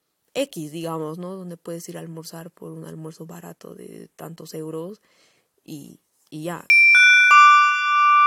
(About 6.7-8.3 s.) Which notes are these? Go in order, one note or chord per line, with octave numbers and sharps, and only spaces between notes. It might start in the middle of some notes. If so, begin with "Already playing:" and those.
Already playing: D7
F#6
D6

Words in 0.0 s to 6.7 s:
X, digamos, ¿no? Donde puedes ir a almorzar por un almuerzo barato de tantos euros y, y ya.